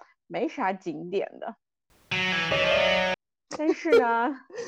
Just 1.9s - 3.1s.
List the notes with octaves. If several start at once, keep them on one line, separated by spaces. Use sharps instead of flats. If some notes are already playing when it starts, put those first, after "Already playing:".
F#3
E3
E3 C#5 D#5
F3
D5 E5
F#3